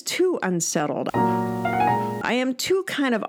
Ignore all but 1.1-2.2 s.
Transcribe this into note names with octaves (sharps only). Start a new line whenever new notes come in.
A#2 F#3 A#3 A#5
F5
F#5
G#5
A#2 G#3 A#5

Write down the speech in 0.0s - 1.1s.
too unsettled.